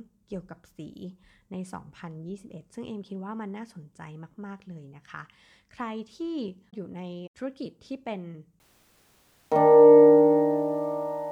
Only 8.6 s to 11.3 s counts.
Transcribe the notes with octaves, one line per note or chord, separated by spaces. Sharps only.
D#3 D4